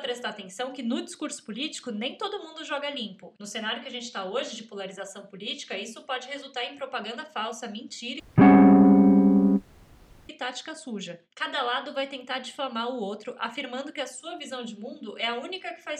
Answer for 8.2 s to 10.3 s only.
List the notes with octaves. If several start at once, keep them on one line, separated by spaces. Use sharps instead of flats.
D#3 G3 G#3 C4 C#4 F#5